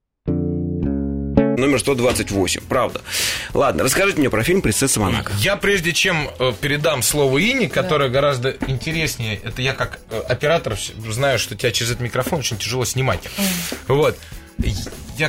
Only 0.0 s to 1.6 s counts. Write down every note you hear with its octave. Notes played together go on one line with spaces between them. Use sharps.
F2 D3
C#2 C#3
C#3 A3 C#4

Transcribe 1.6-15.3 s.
номер 128. Правда. Ладно, расскажите мне про фильм «Принцесса Монако». Я прежде чем э, передам слово Ине, которое гораздо интереснее, это я как э, оператор знаю, что тебя через этот микрофон очень тяжело снимать. Вот. Я